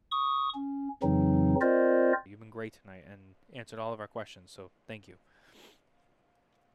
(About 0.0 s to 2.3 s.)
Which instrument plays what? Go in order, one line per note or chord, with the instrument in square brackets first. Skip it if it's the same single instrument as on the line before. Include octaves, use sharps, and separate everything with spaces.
[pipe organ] C#6 D#6
C#4
F2 C#3 E3 F#3 C4 D#4
C4 F4 A#4 C5 D5 D#5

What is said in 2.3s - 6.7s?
it. You've been great tonight and answered all of our questions. So thank you.